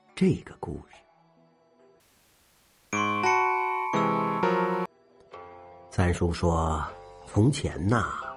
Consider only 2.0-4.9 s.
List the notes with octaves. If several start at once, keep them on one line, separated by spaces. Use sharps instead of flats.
G#2 C6 C#6 D7
F#4 A5 B5 C#7
C3 E3 G#3 C#6 E6
F3 F#3 A#4